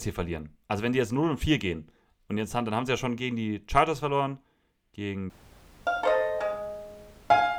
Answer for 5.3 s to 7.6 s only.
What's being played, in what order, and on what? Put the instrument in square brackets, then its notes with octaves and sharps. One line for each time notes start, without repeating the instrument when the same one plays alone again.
[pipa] F5
A4 C5 D#5
G#3
[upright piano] F5 [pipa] G#5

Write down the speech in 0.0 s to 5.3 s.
hier verlieren, also wenn die jetzt 0 und 4 gehen und jetzt haben, dann haben sie ja schon gegen die Chargers verloren, gegen